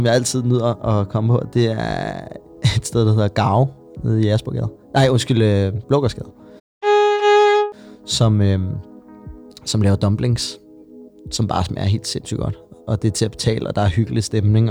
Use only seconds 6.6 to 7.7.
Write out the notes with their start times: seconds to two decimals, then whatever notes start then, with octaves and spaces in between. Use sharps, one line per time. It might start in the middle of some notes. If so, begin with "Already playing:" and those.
6.84 G#4
7.21 G#4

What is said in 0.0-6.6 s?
jeg altid nyder at komme på, det er et sted, der hedder Gave, nede i Jægersborgade. Nej, undskyld, øh, Blågårdsgade.